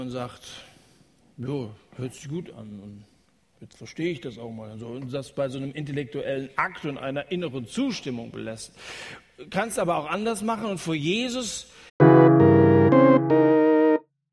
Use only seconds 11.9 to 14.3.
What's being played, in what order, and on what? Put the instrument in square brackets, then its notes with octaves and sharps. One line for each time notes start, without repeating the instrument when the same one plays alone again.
[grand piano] C#3 E3 [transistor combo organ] F#4 B4
[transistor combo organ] G2 A#4
C4 C#4 C5
D#4 A#4